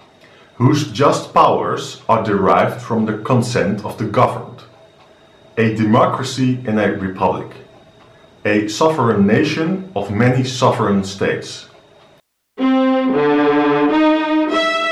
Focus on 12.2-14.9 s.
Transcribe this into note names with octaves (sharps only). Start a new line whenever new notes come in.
C4
D3
D#4
E5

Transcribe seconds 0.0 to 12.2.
whose just powers are derived from the consent of the governed. A democracy in a republic. A sovereign nation of many sovereign states.